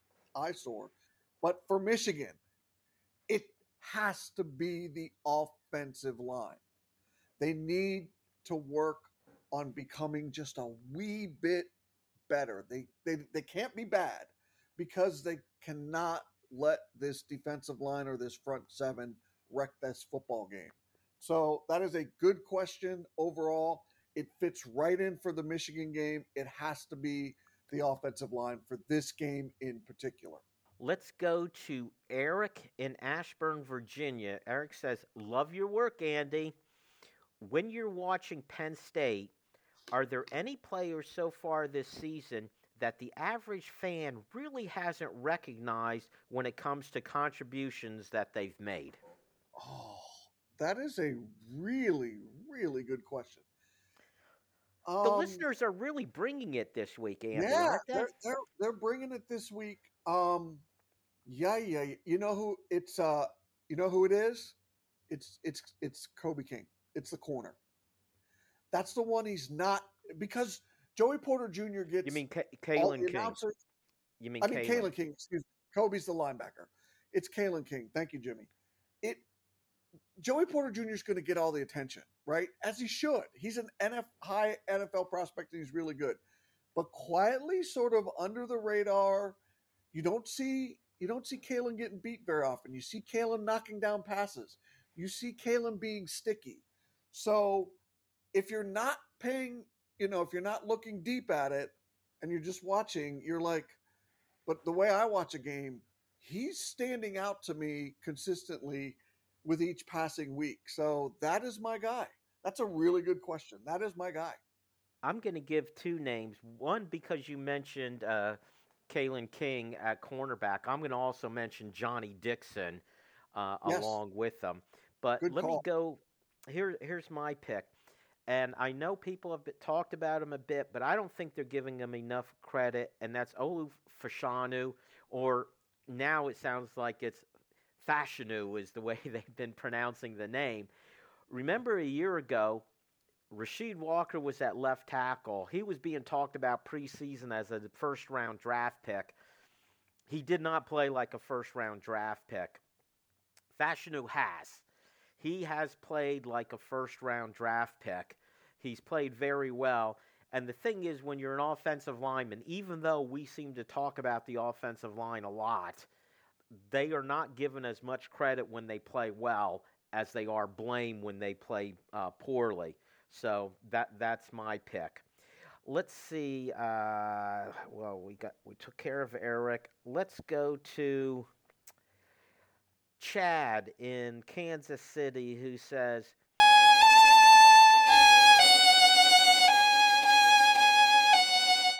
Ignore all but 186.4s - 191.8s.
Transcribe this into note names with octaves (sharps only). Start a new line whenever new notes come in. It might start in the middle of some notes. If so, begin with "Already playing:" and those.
Already playing: G#5
A5
G#5
F#5
G#5
G#5
G#5
F#5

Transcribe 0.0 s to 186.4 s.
eyesore, but for Michigan, it has to be the offensive line. They need to work on becoming just a wee bit better. They they, they can't be bad because they cannot let this defensive line or this front seven wreck this football game. So that is a good question overall. It fits right in for the Michigan game. It has to be the offensive line for this game in particular. Let's go to Eric in Ashburn, Virginia. Eric says, Love your work, Andy. When you're watching Penn State, are there any players so far this season that the average fan really hasn't recognized when it comes to contributions that they've made? Oh, that is a really, really good question. Um, the listeners are really bringing it this week, Andy. Yeah, they're, they're, they're bringing it this week. Um, yeah, yeah. You know who it's? Uh, you know who it is? It's it's it's Kobe King. It's the corner. That's the one he's not because Joey Porter Jr. gets. You mean K- Kalen King? You mean I mean Kalen King? Excuse me. Kobe's the linebacker. It's Kalen King. Thank you, Jimmy. It Joey Porter Jr. is going to get all the attention, right? As he should. He's an NF, high NFL prospect and he's really good. But quietly, sort of under the radar, you don't see you don't see Kalen getting beat very often. You see Kalen knocking down passes. You see Kalen being sticky. So if you're not paying, you know, if you're not looking deep at it and you're just watching, you're like, but the way I watch a game, he's standing out to me consistently with each passing week. So that is my guy. That's a really good question. That is my guy. I'm going to give two names. One, because you mentioned uh, Kalen King at cornerback. I'm going to also mention Johnny Dixon uh, yes. along with them. But good let call. me go. Here, here's my pick. And I know people have been, talked about him a bit, but I don't think they're giving him enough credit. And that's Olu Fashanu, or now it sounds like it's Fashanu is the way they've been pronouncing the name. Remember a year ago, Rasheed Walker was at left tackle. He was being talked about preseason as a first round draft pick. He did not play like a first round draft pick. Fashanu has. He has played like a first round draft pick. He's played very well. And the thing is, when you're an offensive lineman, even though we seem to talk about the offensive line a lot, they are not given as much credit when they play well as they are blame when they play uh, poorly. So that that's my pick. Let's see. Uh, well, we got we took care of Eric. Let's go to Chad in Kansas City, who says,